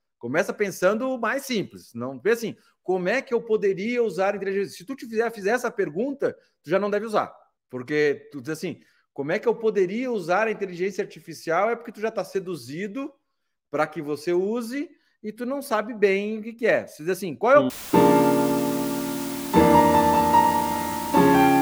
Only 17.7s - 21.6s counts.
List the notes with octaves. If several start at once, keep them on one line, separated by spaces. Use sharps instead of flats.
C#3 F3 A#3 D4 A5
F2 E3 A#3 D4 A5
A#5
A5
A5
A#5
C#3 F3 C#4 A5
G5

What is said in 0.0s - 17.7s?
Começa pensando mais simples. Não pensa assim, como é que eu poderia usar inteligência? Se tu te fizer, fizer essa pergunta, tu já não deve usar. Porque tu diz assim, como é que eu poderia usar a inteligência artificial? É porque tu já está seduzido para que você use e tu não sabe bem o que, que é. Você diz assim, qual é o hum.